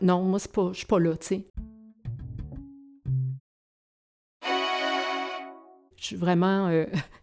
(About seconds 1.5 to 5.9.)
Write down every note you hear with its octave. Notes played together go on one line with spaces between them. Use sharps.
A3
A#2
E1 G#2
D2 F4
C#4
C3 F4
C#4 E4 F#4 D#5 F#5